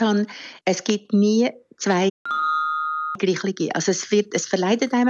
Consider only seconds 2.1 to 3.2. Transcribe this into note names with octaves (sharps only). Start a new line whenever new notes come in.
F6
D#6